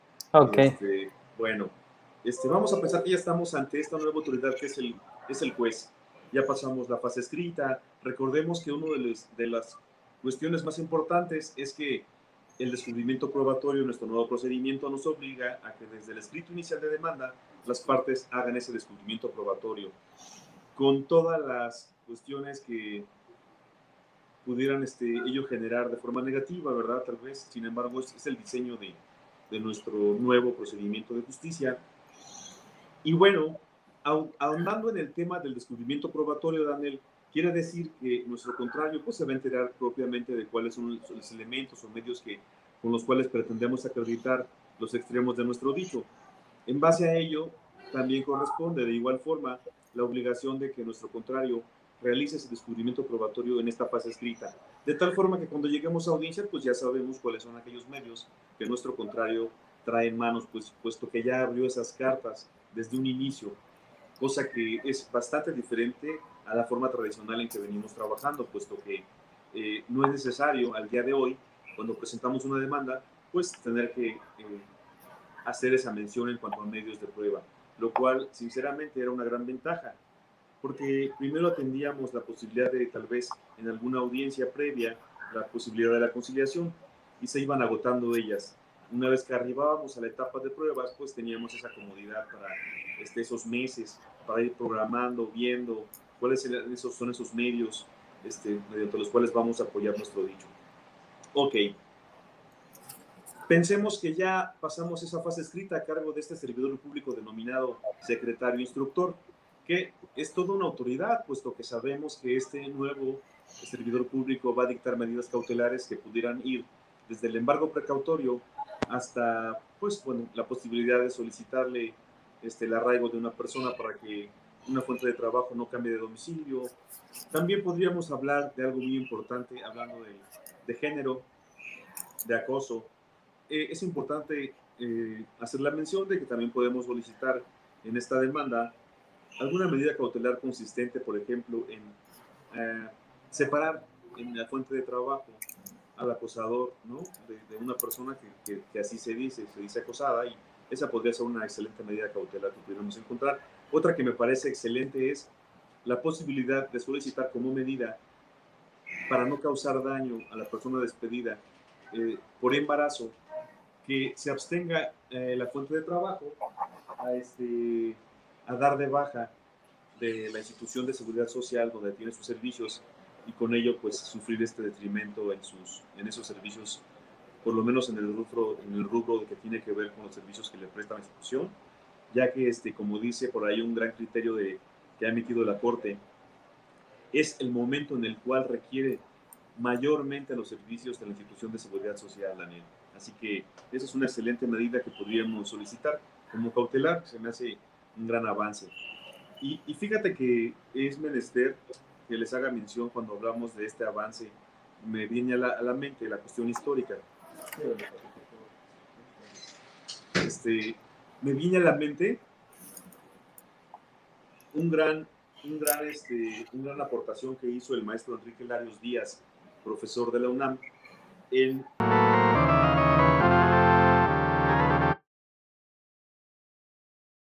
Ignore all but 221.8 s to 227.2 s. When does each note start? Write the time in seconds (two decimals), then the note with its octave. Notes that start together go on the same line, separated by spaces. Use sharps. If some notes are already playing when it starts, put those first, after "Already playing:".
Already playing: A2 F#3 A#3
221.91 A4 B4
222.13 A#4 C5
222.34 D#2 C#3 E3 C5 D5
222.48 D5 E5
222.63 D#5 F5
222.77 C#5 D#5
222.99 B4 C#5
223.20 F2 C3 F3 A3 F4 G4
223.31 F4 G4
223.42 F#4 G#4
223.52 G4 A4
224.06 D#2 C#3 F3
224.49 G#4 A#4
224.59 A4 B4
224.70 G4 A4
224.81 G4 A4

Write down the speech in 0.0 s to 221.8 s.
Ok. Este, bueno, este, vamos a pensar que ya estamos ante esta nueva autoridad que es el, es el juez ya pasamos la fase escrita. Recordemos que una de, de, las cuestiones más importantes es que el descubrimiento probatorio, nuestro nuevo procedimiento, nos obliga a que desde el escrito inicial de demanda las partes hagan ese descubrimiento probatorio con todas las cuestiones que pudieran este, ello generar de forma negativa, ¿verdad? Tal vez, sin embargo, es, es el diseño de, de nuestro nuevo procedimiento de justicia. Y bueno, ahondando en el tema del descubrimiento probatorio, Daniel, quiere decir que nuestro contrario pues, se va a enterar propiamente de cuáles son los elementos o medios que, con los cuales pretendemos acreditar los extremos de nuestro dicho. En base a ello, también corresponde de igual forma la obligación de que nuestro contrario realice ese descubrimiento probatorio en esta fase escrita, de tal forma que cuando lleguemos a audiencia, pues ya sabemos cuáles son aquellos medios que nuestro contrario trae en manos, pues, puesto que ya abrió esas cartas desde un inicio cosa que es bastante diferente a la forma tradicional en que venimos trabajando, puesto que eh, no es necesario al día de hoy, cuando presentamos una demanda, pues tener que eh, hacer esa mención en cuanto a medios de prueba, lo cual sinceramente era una gran ventaja. porque primero atendíamos la posibilidad de tal vez en alguna audiencia previa la posibilidad de la conciliación y se iban agotando ellas. Una vez que arribábamos a la etapa de pruebas, pues teníamos esa comodidad para este, esos meses, para ir programando, viendo cuáles esos, son esos medios este, mediante los cuales vamos a apoyar nuestro dicho. Ok. Pensemos que ya pasamos esa fase escrita a cargo de este servidor público denominado secretario instructor, que es toda una autoridad, puesto que sabemos que este nuevo servidor público va a dictar medidas cautelares que pudieran ir desde el embargo precautorio hasta pues, bueno, la posibilidad de solicitarle este, el arraigo de una persona para que una fuente de trabajo no cambie de domicilio. También podríamos hablar de algo muy importante, hablando de, de género, de acoso. Eh, es importante eh, hacer la mención de que también podemos solicitar en esta demanda alguna medida cautelar consistente, por ejemplo, en eh, separar en la fuente de trabajo al acosador, ¿no? De, una persona que, que, así se dice, se dice acosada, y esa podría ser una excelente medida cautelar que pudiéramos encontrar. Otra que me parece excelente es la posibilidad de solicitar como medida para no causar daño a la persona despedida eh, por embarazo, que se abstenga eh, la fuente de trabajo a, este, a dar de baja de la institución de seguridad social donde tiene sus servicios y con ello pues sufrir este detrimento en, sus, en esos servicios, por lo menos en el rubro, en el rubro que tiene que ver con los servicios que le presta la institución, ya que este, como dice por ahí un gran criterio de, que ha emitido la Corte, es el momento en el cual requiere mayormente los servicios de la institución de seguridad social, Daniel. Así que esa es una excelente medida que podríamos solicitar como cautelar, se me hace un gran avance. Y, y fíjate que es menester que les haga mención cuando hablamos de este avance, me viene a la, mente la cuestión histórica. Este, me viene a la mente un gran, un gran, este, una gran aportación que hizo el maestro Enrique Larios Díaz, profesor de la UNAM, en,